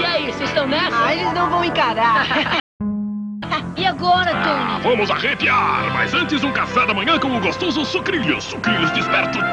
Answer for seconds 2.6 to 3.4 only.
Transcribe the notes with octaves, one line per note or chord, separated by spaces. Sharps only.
G#3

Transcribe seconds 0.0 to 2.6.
aí, vocês estão nessa? Ah, eles não vão encarar.